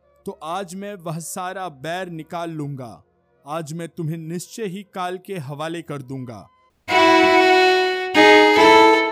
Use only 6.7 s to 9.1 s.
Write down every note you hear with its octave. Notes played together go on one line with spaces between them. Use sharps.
E4 F#4
D#4 G#4
E4 A4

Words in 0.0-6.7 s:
तो आज मैं वह सारा बैर निकाल लूँगा। आज मैं तुम्हें निश्चय ही काल के हवाले कर दूँगा।